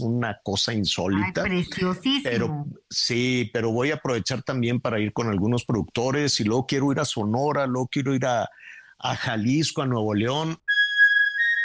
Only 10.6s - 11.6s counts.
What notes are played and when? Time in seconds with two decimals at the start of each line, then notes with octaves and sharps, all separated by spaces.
10.68 G#6
11.38 A#6